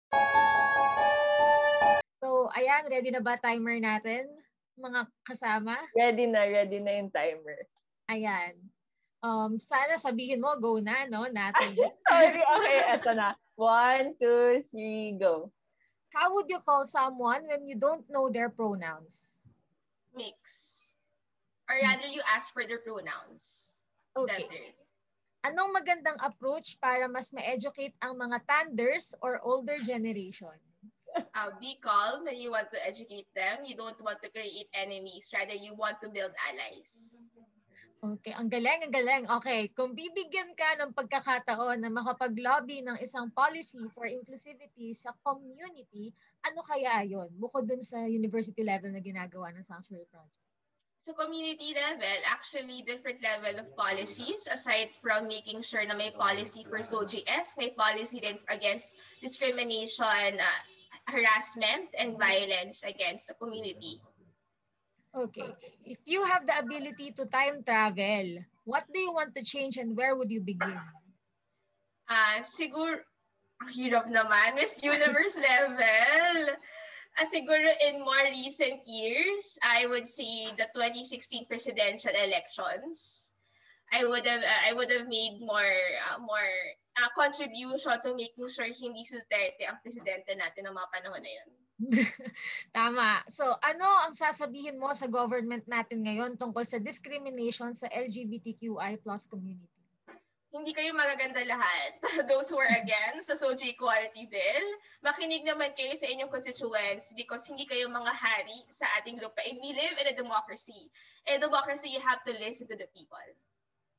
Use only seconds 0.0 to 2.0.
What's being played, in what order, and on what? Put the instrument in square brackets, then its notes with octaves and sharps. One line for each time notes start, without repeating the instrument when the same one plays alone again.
[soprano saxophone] C#5 [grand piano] G#5
[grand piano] A5
G#5
G#5
[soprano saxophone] D5 [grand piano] G#5
[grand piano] A5
G#5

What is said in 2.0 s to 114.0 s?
So, ayan, ready na ba timer natin? Mga kasama? Ready na, ready na yung timer. Ayan. Um, sana sabihin mo, go na, no? Natin. Sorry, okay, eto na. One, two, three, go. How would you call someone when you don't know their pronouns? Mix. Or rather, you ask for their pronouns. Okay. Better. Anong magandang approach para mas ma-educate ang mga thunders or older generation? Uh, be calm when you want to educate them. You don't want to create enemies. Rather, you want to build allies. Okay, ang galing, ang galing. Okay, kung bibigyan ka ng pagkakataon na makapag-lobby ng isang policy for inclusivity sa community, ano kaya yon Bukod dun sa university level na ginagawa ng Sanctuary Project. So community level, actually different level of policies aside from making sure na may policy for SOGS, may policy din against discrimination, uh, harassment, and violence against the community. Okay. If you have the ability to time travel, what do you want to change and where would you begin? Ah, uh, siguro hirap naman, Miss Universe level. Uh, siguro in more recent years, I would say the 2016 presidential elections. I would have uh, I would have made more uh, more uh, contribution to making sure hindi Duterte ang presidente natin ng mga panahon na yun. Tama. So, ano ang sasabihin mo sa government natin ngayon tungkol sa discrimination sa LGBTQI plus community? Hindi kayo magaganda lahat. Those who are against sa SOJ Equality Bill, makinig naman kayo sa inyong constituents because hindi kayo mga hari sa ating lupa. And we live in a democracy. In a democracy, you have to listen to the people.